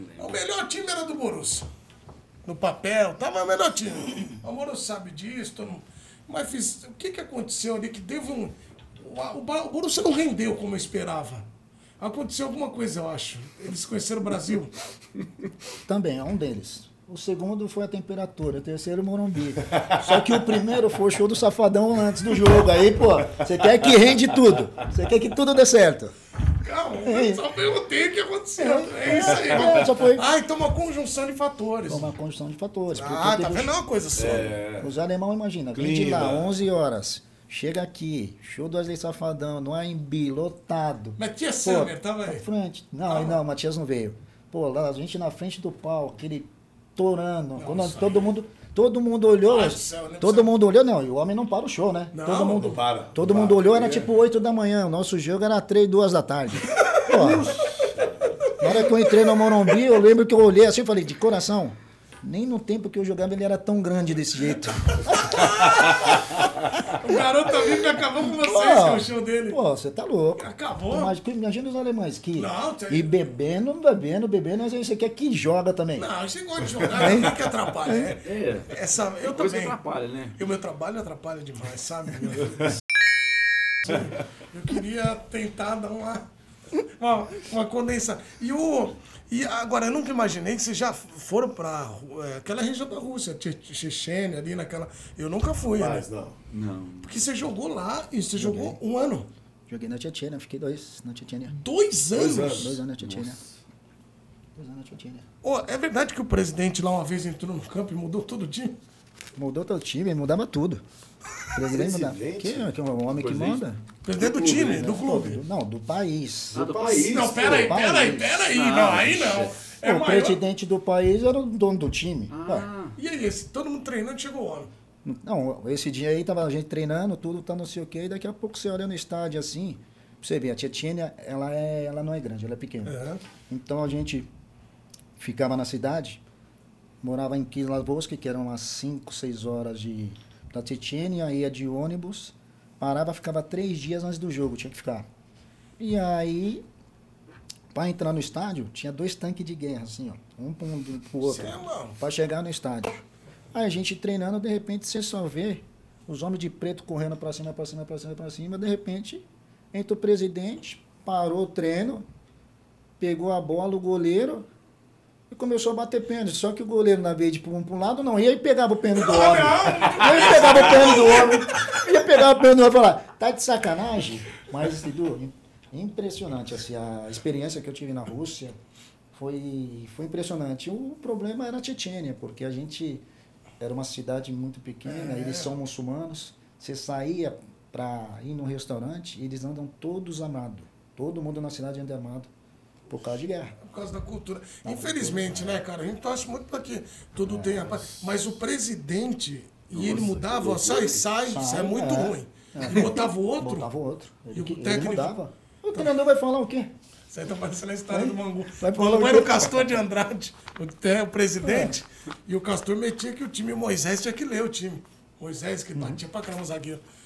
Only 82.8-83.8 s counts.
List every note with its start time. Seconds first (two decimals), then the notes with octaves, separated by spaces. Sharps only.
82.90 D7
82.95 G#6
83.01 A#6
83.07 C#7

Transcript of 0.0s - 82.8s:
O melhor time era do Borussia. No papel, tá? Mas o melhor time. O Borussia sabe disso. todo mundo- Mas fiz, o que, que aconteceu ali que teve um. O, Borussia não rendeu como eu esperava. Aconteceu alguma coisa, eu acho. Eles conheceram o Brasil. Também, é um deles. O segundo foi a temperatura, o terceiro Morumbi. Só que o primeiro foi o show do Safadão antes do jogo. Aí, pô, você quer que rende tudo. Você quer que tudo dê certo. Calma, É. eu só perguntei o que aconteceu. É isso aí. É, vamos- só foi- Ah, então uma conjunção de fatores. Uma conjunção de fatores. Ah, tá vendo? Não é uma coisa só. Os alemão, imagina, vem de Clima. lá, 11 horas, chega aqui, show do Wesley Safadão, no AMB, lotado. Mas tinha Pô, Summer, tava na aí. frente. Não, Tava. aí não, o Matias não veio. Pô, lá a gente na frente do pau, aquele torando. Quando todo mundo, todo mundo olhou, do céu, né? todo mundo olhou, não, e o homem não para o show, né? Não, todo mundo, não para, Todo não mundo para. olhou, era É. tipo 8 da manhã, o nosso jogo era 3, 2 da tarde. Pô, na hora que eu entrei no Morumbi, eu lembro que eu olhei assim e falei, de coração, nem no tempo que eu jogava ele era tão grande desse jeito. O garoto vivo acabou com vocês, Pô, que é o show dele. Pô, você tá louco. Acabou. Imagina, imagina os alemães que. Não, tem- E bebendo, bebendo, bebendo, mas aí você quer que joga também. Não, você gosta de jogar, não que atrapalha. É, É. essa, eu Coisa também. atrapalha, né? E o meu trabalho atrapalha demais, sabe?